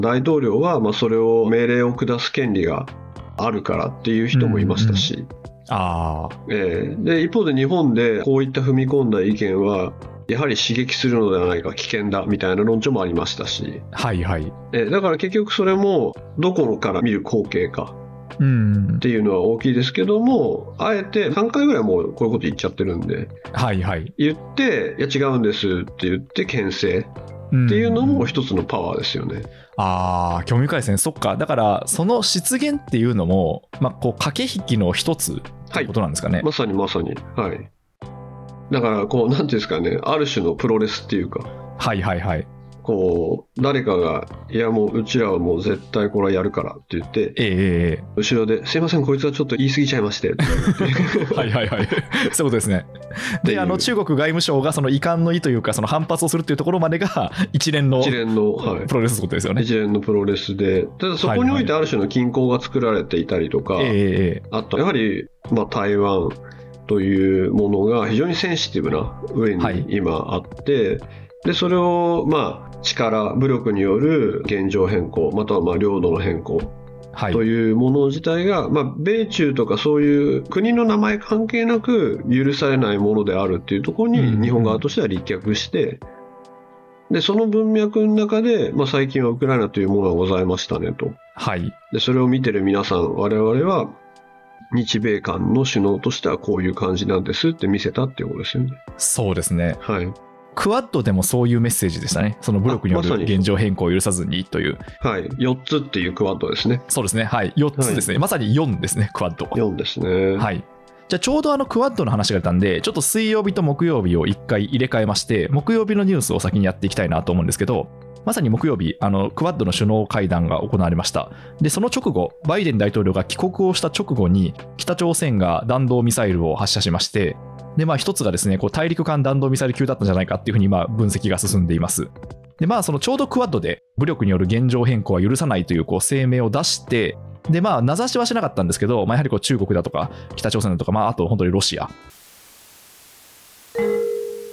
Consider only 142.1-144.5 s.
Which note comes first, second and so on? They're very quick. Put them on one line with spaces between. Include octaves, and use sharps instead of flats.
A#4 G#3 G#4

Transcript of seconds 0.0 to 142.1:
大統領はまあそれを命令を下す権利があるからっていう人もいましたし、ああ、えーで一方で日本でこういった踏み込んだ意見は、やはり刺激するのではないか、危険だみたいな論調もありましたし、はいはい。えーだから結局それもどこから見る光景か。うんっ。ていうのは大きいですけども、あえて3回ぐらいもうこういうこと言っちゃってるんで、はいはい。言って、いや違うんですって言って牽制っていうのも一つのパワーですよね。ああ、興味深いですね。そっか。だから、その出現っていうのも、まあ、こう、駆け引きの一つってことなんですかね。まさにまさに。はい。だから、こう、なんていうんですかね、ある種のプロレスっていうか、はいはいはい。こう、誰かが、いやもう、うちらはもう絶対これはやるからって言って、ええええ後ろで、すいません、こいつはちょっと言い過ぎちゃいまして、ってはいはいはい。そういうことですね。で、あの、中国外務省がその遺憾の意というか、その反発をするっていうところまでが 一連の一連の、はいプ。ロレスことですよね。一連のプロレスで、ただそこにおいてある種の均衡が作られていたりとか、ええええあと、やはり、まあ、台湾というものが非常にセンシティブな上はいに今あって、で、それを、まあ、力、武力による現状変更、またはまあ領土の変更はい。というもの自体が、まあ、米中とかそういう国の名前関係なく許されないものであるっていうところうんに日本側としては立脚して、で、その文脈の中で、まあ、最近はウクライナというものがございましたねと。はい。で、それを見てる皆さん、我々は、日米間の首脳としてはこういう感じなんですって見せたっていうことですよね。そうですね。はい。クワッドでもそういうメッセージでしたね。その武力による現状変更を許さずにという。はい。4つっていうクワッドですね。そうですね。はい。4つですね。まさに4ですね、クワッド。4ですね。はい。じゃあちょうどあのクワッドの話が出たんで、ちょっと水曜日と木曜日を1回入れ替えまして、木曜日のニュースを先にやっていきたいなと思うんですけど、まさに木曜日、あのクワッドの首脳会談が行われました。で、その直後、バイデン大統領が帰国をした直後に、北朝鮮が弾道ミサイルを発射しまして、で、まあ一つがですね、こう大陸間弾道ミサイル級だったんじゃないかっていうふうにまあ分析が進んでいます。で、まあそのちょうどクワッドで武力による現状変更は許さないというこう声明を出して、で、まあ名指しはしなかったんですけど、まあ、やはりこう中国だとか北朝鮮だとか、まああと本当にロシア